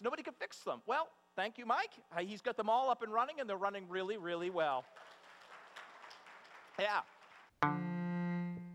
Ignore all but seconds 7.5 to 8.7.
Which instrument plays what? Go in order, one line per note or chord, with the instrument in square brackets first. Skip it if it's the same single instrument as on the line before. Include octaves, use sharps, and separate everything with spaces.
[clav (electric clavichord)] D3 [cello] F3